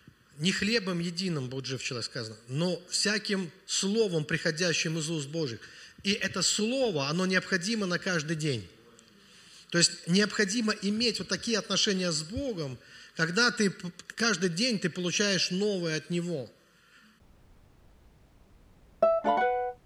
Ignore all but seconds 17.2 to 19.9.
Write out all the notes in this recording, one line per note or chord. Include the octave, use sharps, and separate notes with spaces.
E5
D4 A4 F5 B5
B4 F#5